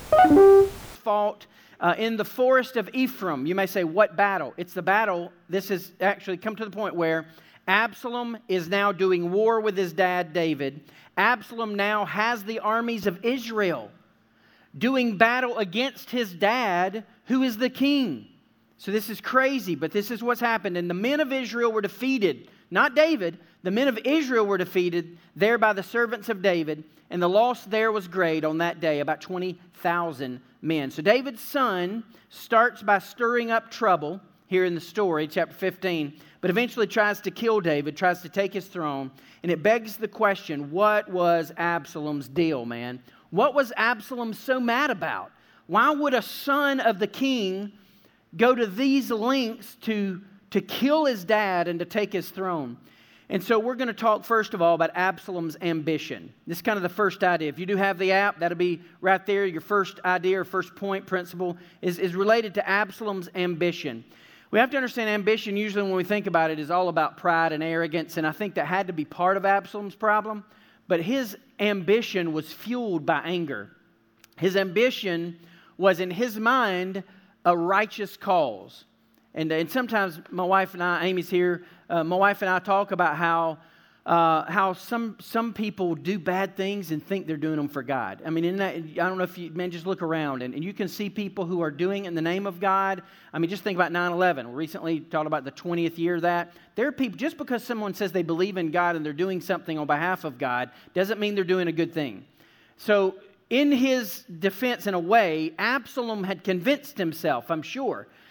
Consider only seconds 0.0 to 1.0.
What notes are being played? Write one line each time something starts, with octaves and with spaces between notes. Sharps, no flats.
D#5
F#5
D#4
D4
G4